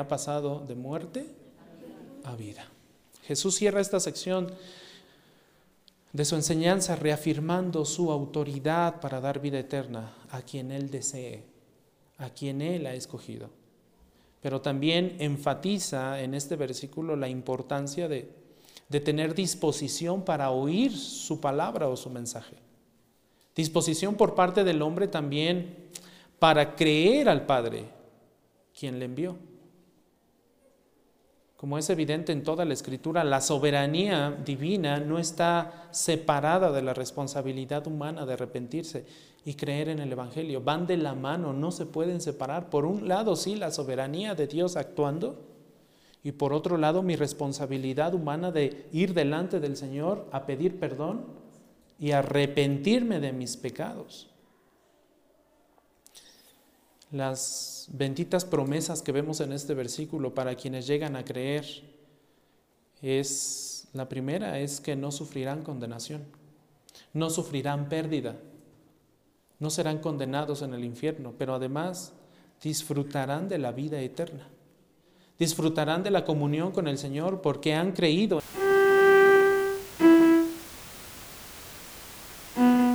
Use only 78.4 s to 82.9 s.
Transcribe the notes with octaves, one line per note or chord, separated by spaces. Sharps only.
G4
E4
B3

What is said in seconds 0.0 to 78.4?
ha pasado de muerte a vida. Jesús cierra esta sección de su enseñanza reafirmando su autoridad para dar vida eterna a quien Él desee, a quien Él ha escogido. Pero también enfatiza en este versículo la importancia de, tener disposición para oír su palabra o su mensaje. Disposición por parte del hombre también para creer al Padre, quien le envió. Como es evidente en toda la escritura, la soberanía divina no está separada de la responsabilidad humana de arrepentirse y creer en el Evangelio. Van de la mano, no se pueden separar. Por un lado, sí, la soberanía de Dios actuando, y por otro lado, mi responsabilidad humana de ir delante del Señor a pedir perdón y arrepentirme de mis pecados las benditas promesas que vemos en este versículo para quienes llegan a creer es la primera es que no sufrirán condenación, no sufrirán pérdida, no serán condenados en el infierno, pero además disfrutarán de la vida eterna. Disfrutarán de la comunión con el Señor porque han creído